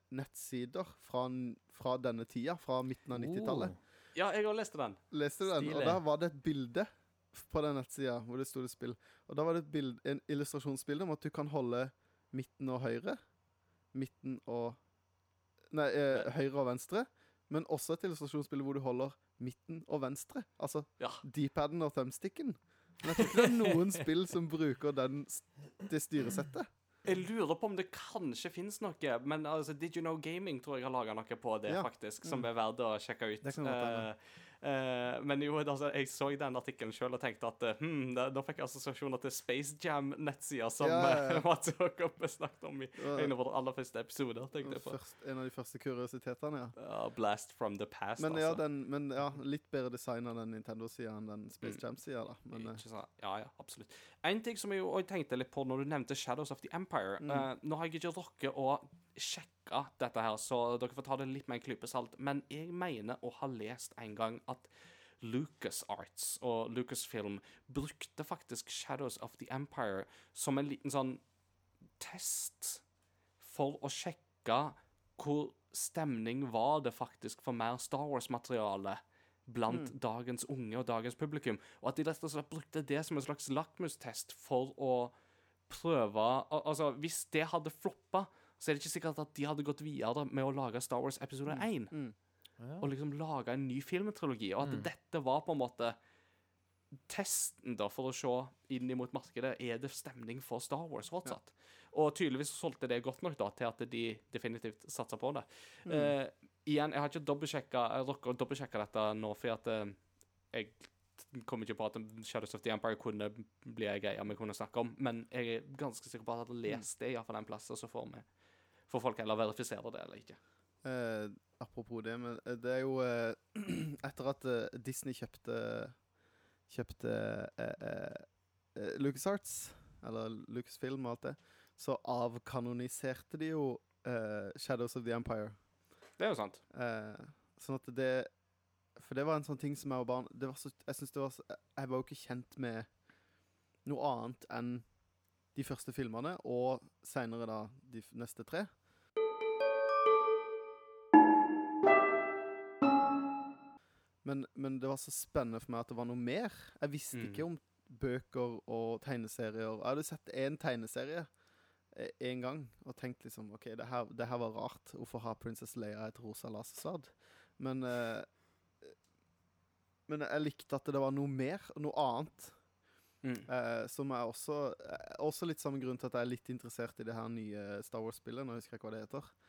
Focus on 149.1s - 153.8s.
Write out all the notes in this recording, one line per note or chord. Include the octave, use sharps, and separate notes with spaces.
A4
A4
C#5
D6
A4
D#4
G4 E5
C#4 E6